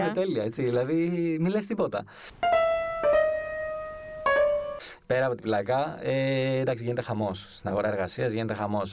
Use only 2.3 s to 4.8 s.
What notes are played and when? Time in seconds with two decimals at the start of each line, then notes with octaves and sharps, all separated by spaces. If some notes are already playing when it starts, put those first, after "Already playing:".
2.43 F5
2.52 E5
3.03 D5
3.13 D#5
4.26 C#5
4.36 D5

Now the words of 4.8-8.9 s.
Πέρα από την πλάκα, ε, εντάξει, γίνεται χαμός. Στην αγορά εργασίας γίνεται χαμός.